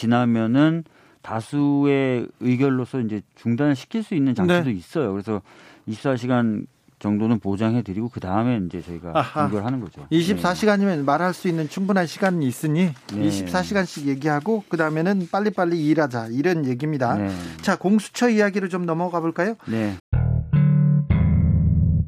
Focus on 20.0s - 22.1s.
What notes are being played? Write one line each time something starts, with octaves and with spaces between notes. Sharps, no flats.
D#1
D3 F#3
D1 E2 G#2 G3